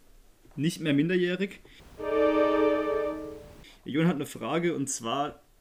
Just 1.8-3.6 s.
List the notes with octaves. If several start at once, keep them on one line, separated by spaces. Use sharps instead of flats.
D#4 G#4 A4 D5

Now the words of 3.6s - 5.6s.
Johann hat eine Frage und zwar